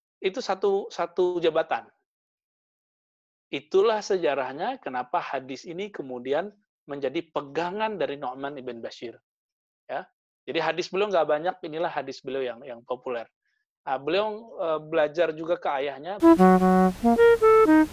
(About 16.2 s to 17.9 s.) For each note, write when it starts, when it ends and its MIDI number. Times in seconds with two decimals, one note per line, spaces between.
16.22 16.32 64
16.38 16.58 54
16.60 16.86 54
17.03 17.15 58
17.17 17.34 70
17.41 17.64 69
17.67 17.82 63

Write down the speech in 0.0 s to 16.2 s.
itu satu satu jabatan. Itulah sejarahnya kenapa hadis ini kemudian menjadi pegangan dari Nu'man ibn Bashir. Ya, jadi hadis beliau nggak banyak, inilah hadis beliau yang yang populer. Nah, beliau uh, belajar juga ke ayahnya